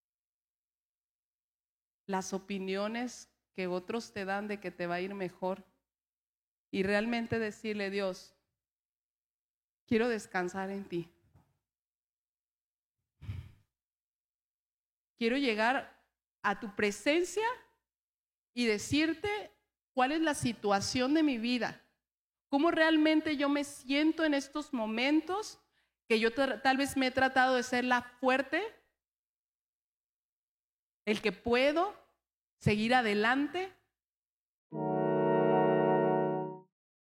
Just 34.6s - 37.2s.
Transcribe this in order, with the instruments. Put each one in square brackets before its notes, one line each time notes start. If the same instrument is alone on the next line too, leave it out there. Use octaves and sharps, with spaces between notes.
[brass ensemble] D#3 F#3 A3 F#4 A#4 A#5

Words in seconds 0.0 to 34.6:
las opiniones que otros te dan de que te va a ir mejor y realmente decirle, Dios, quiero descansar en ti. Quiero llegar a tu presencia y decirte cuál es la situación de mi vida, cómo realmente yo me siento en estos momentos, que yo tal vez me he tratado de ser la fuerte, el que puedo seguir adelante,